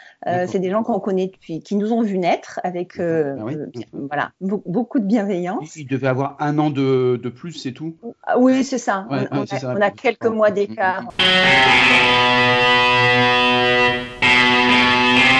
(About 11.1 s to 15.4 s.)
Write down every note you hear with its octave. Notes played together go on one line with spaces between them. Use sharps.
F#3
C3
B2
C3
B2
B2
B2
C3